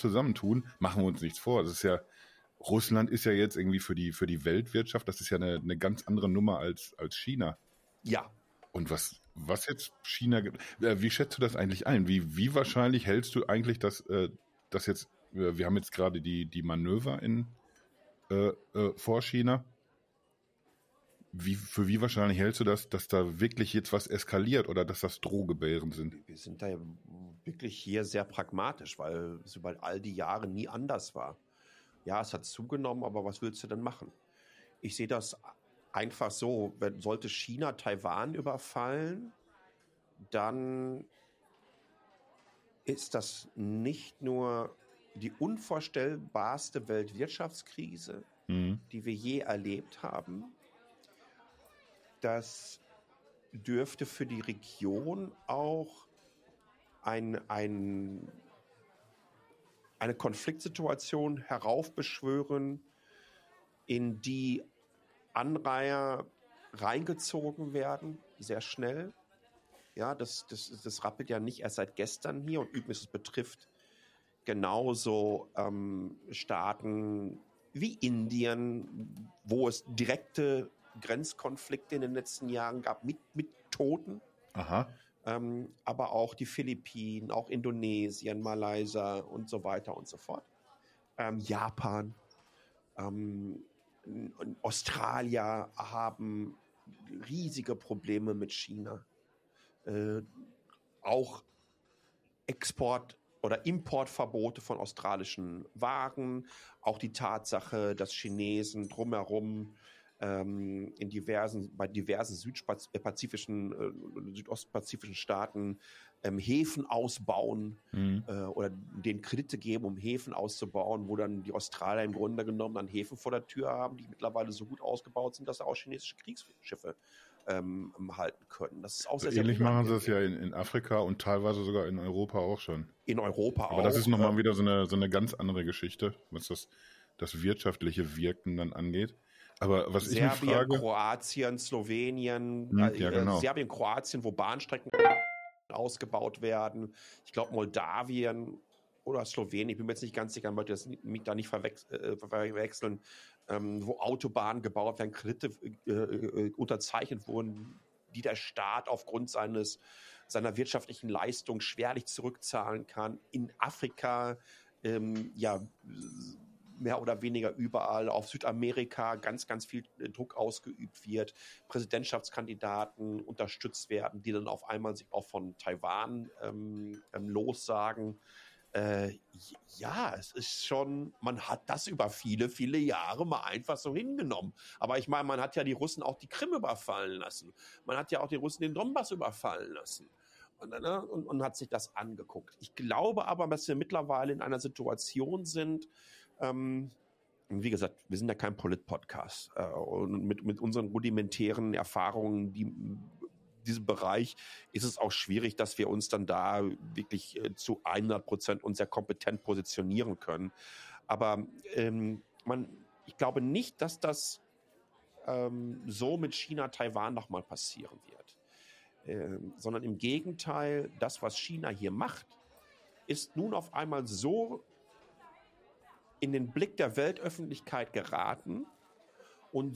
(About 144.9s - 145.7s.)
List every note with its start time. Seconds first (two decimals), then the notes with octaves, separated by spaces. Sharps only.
144.94 B4
144.99 A#4
145.05 G5
145.10 F5